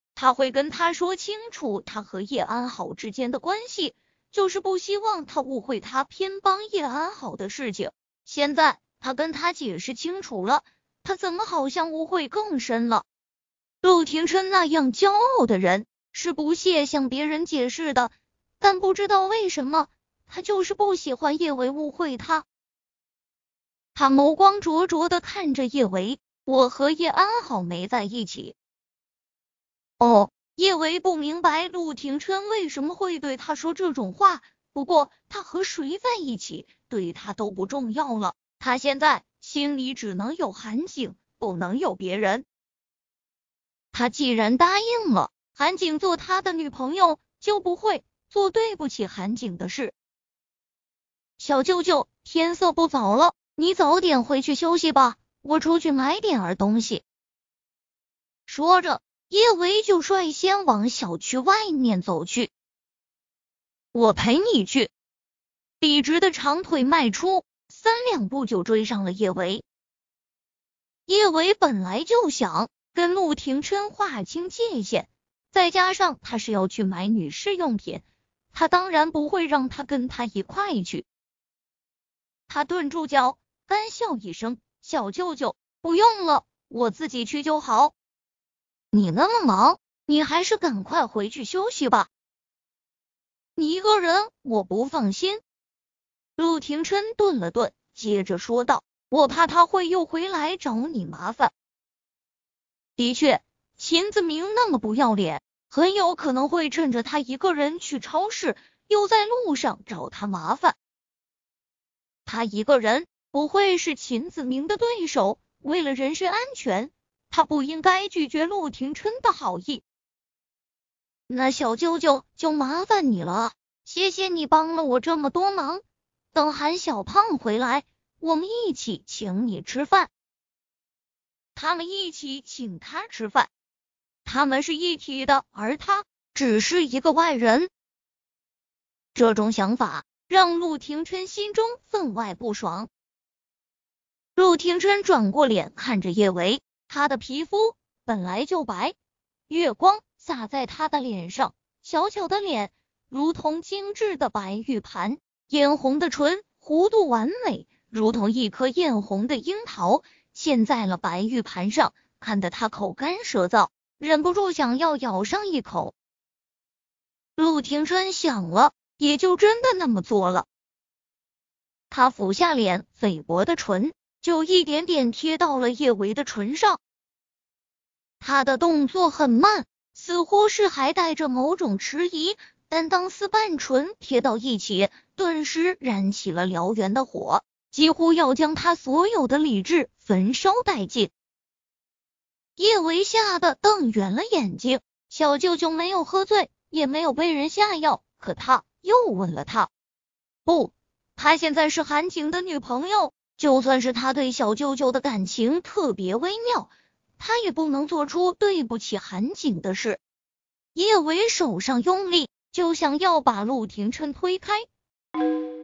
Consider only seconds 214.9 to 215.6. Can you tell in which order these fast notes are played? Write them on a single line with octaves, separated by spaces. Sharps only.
D#4 F#5 B4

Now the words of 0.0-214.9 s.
他会跟他说清楚他和叶安好之间的关系，就是不希望他误会他偏帮叶安好的事情。现在他跟他解释清楚了，他怎么好像误会更深了？陆廷琛那样骄傲的人，是不屑向别人解释的。但不知道为什么，他就是不喜欢叶维误会他。他眸光灼灼的看着叶维，我和叶安好没在一起。哦，叶维不明白陆廷琛为什么会对他说这种话。不过他和谁在一起，对他都不重要了。他现在心里只能有韩景，不能有别人。他既然答应了韩景做他的女朋友，就不会。做对不起韩景的事，小舅舅，天色不早了，你早点回去休息吧，我出去买点儿东西。说着，叶维就率先往小区外面走去。我陪你去。笔直的长腿迈出，三两步就追上了叶维。叶维本来就想跟陆廷琛划清界限，再加上他是要去买女士用品。他当然不会让他跟他一块去。他顿住脚，干笑一声：“小舅舅，不用了，我自己去就好。你那么忙，你还是赶快回去休息吧。你一个人，我不放心。”陆廷琛顿了顿，接着说道：“我怕他会又回来找你麻烦。的确，秦子明那么不要脸。”很有可能会趁着他一个人去超市，又在路上找他麻烦。他一个人不会是秦子明的对手。为了人身安全，他不应该拒绝陆廷琛的好意。那小舅舅就麻烦你了，谢谢你帮了我这么多忙。等韩小胖回来，我们一起请你吃饭。他们一起请他吃饭。他们是一体的，而他只是一个外人。这种想法让陆廷琛心中分外不爽。陆廷琛转过脸看着叶维，他的皮肤本来就白，月光洒在他的脸上，小巧的脸如同精致的白玉盘，嫣红的唇弧度完美，如同一颗艳红的樱桃，嵌在了白玉盘上，看得他口干舌燥，忍不住想要咬上一口。陆廷琛想了，也就真的那么做了。他俯下脸，菲薄的唇就一点点贴到了叶维的唇上。他的动作很慢，似乎是还带着某种迟疑，但当丝半唇贴到一起，顿时燃起了燎原的火，几乎要将他所有的理智焚烧殆尽。叶维吓得瞪圆了眼睛。小舅舅没有喝醉，也没有被人下药，可他又问了他。不。他现在是韩景的女朋友，就算是他对小舅舅的感情特别微妙，他也不能做出对不起韩景的事。叶伟手上用力，就想要把陆廷琛推开，